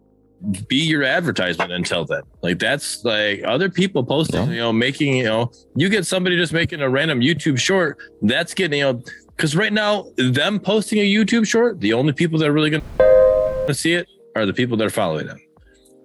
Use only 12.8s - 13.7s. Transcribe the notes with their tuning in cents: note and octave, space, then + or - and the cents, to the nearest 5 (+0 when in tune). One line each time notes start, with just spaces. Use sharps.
C5 -10 D#5 +0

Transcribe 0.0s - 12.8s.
be your advertisement until then like that's like other people posting Yeah. you know making you know you get somebody just making a random youtube short that's getting you know because right now them posting a youtube short the only people that are really going